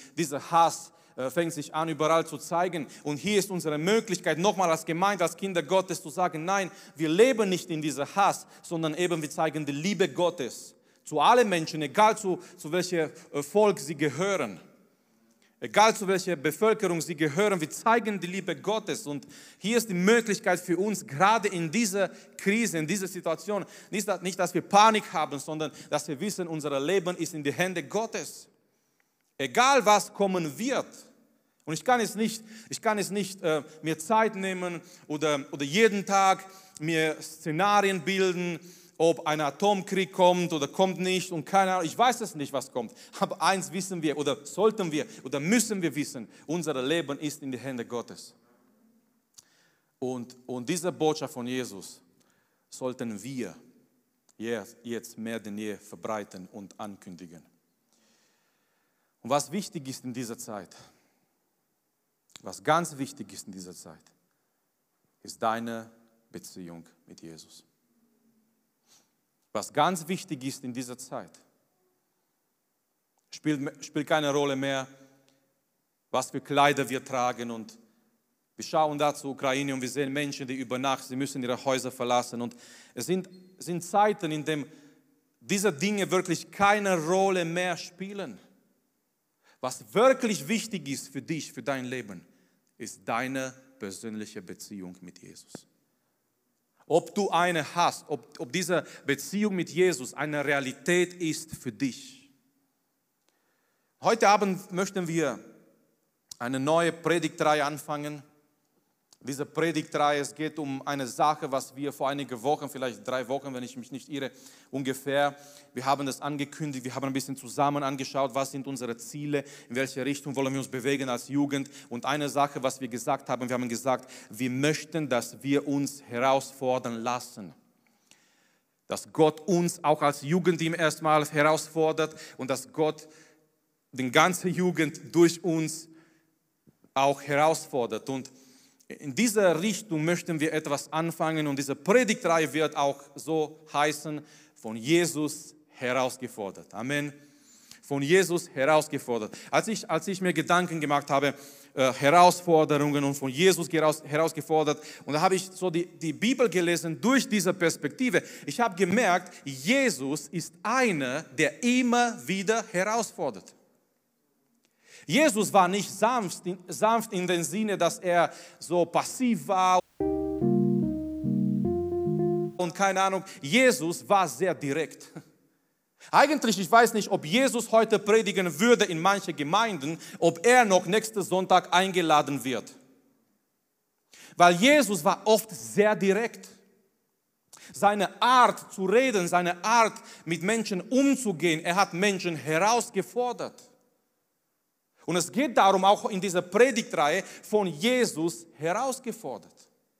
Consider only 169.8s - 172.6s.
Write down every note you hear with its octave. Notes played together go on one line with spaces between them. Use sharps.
C#2 D#4 G4
C#3 G3 A#3 F4
C#2 D#4
C#3 G3 A#3
F2 F4
F4
D#3 G#3
F4